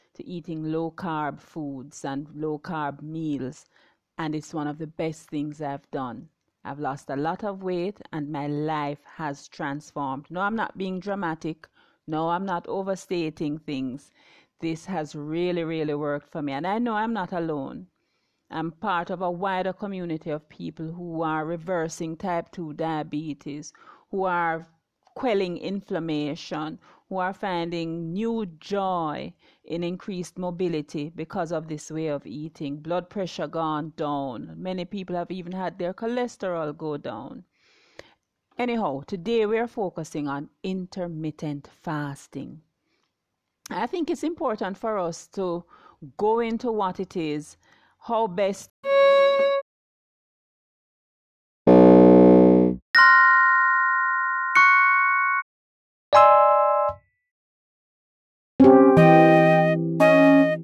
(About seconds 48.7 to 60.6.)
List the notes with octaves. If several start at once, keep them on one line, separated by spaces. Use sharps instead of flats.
C#5
B1
C6 F6 F#6 A#6
C#6 F#6 C#7
D5 D#5 G#5 C6 E6
C4 C#4 G4
E3 D#5 G5
C#4 D#5